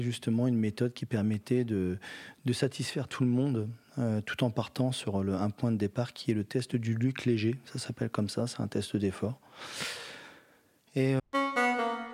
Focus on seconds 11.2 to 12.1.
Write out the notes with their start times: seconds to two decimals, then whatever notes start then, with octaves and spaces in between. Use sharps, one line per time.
11.34 C#4
11.56 B3
11.79 A#3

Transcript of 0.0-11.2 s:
justement une méthode qui permettait de, satisfaire tout le monde, tout en partant sur un point de départ qui est le test du Luc léger. Ça s'appelle comme ça, c'est un test d'effort. Et